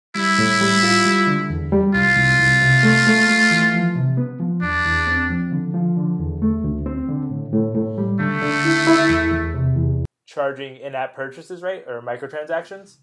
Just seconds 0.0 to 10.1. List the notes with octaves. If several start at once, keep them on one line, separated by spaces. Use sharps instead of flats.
G3 E4
A2
G3
F4
G3
D3
E2
G3
C2 F4
C2
C2
C3
A3
A3
A3
E3
F3
C3
B3
F3
E2 D4
E2
C4
F3
D3
F3
D3
E2
A3
D2
C4
D3
A2
A2
A2
G3
D3 A3
D3
E4
E4
E2
E2
C3
E2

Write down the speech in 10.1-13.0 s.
charging in-app purchases right? Or microtransactions?